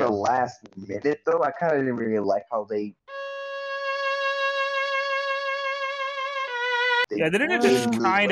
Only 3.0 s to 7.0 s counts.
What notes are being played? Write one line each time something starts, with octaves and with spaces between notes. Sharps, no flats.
C#5
B4